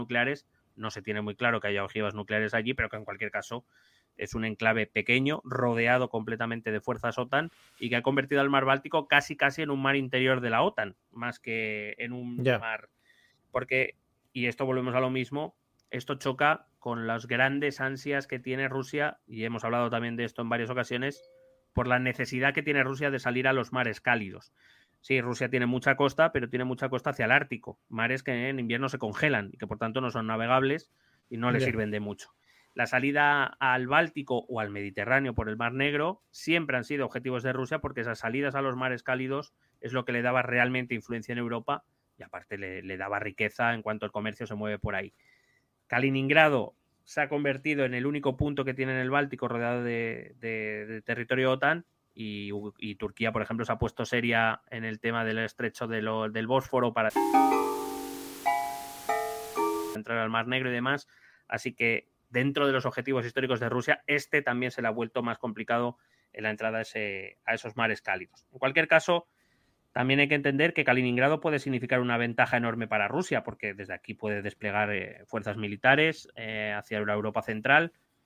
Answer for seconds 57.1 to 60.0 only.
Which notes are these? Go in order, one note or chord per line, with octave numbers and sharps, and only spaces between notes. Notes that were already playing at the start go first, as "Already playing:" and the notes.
D4 E4 G4
C#4 G#4 D#5 G5 A#5 D#6
F#4 G#4 A#4 A5 D6
F5 G#5 B5
A4 E5 F5 G#5 E6
E4 G#4 D6